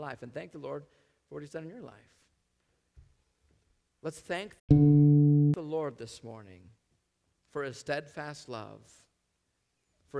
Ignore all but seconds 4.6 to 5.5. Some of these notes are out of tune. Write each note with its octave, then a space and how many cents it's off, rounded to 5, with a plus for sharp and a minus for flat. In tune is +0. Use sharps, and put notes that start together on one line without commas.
D3 -5